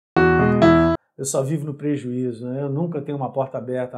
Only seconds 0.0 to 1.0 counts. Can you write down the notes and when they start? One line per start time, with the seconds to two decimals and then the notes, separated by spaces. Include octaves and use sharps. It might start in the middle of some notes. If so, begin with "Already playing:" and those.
0.16 E2 F#4
0.39 B2 G#3
0.62 E2 E4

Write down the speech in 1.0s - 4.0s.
eu só vivo no prejuízo, né? eu nunca tenho uma porta aberta.